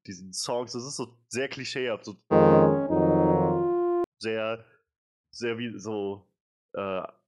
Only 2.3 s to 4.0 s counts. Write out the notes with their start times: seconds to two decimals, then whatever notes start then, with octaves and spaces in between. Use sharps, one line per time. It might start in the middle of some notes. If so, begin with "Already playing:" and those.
Already playing: F2 D#3 G#3
2.47 C#4
2.90 F2 D#3 F#3 D#4
3.34 F4